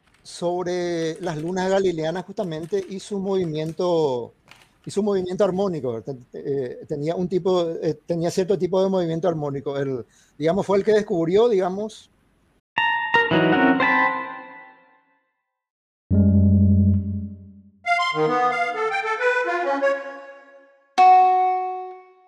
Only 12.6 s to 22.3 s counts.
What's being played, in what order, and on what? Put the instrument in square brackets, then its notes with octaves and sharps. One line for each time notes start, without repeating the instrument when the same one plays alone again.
[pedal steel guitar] A5 A#5
A#4 A#5
E3 F#3 D#4
C4 C#4 E4 A#4 F#5
C5 G5 A5 B5
[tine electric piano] F#2 G3 G#3
[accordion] F5
C6
D#3
B3
F5
A4
G5
A4
B4
F4
C#4
C#5
[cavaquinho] F#4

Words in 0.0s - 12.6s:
sobre las lunas galileanas justamente y su movimiento y su movimiento armónico eh, tenía un tipo eh, tenía cierto tipo de movimiento armónico el digamos fue el que descubrió digamos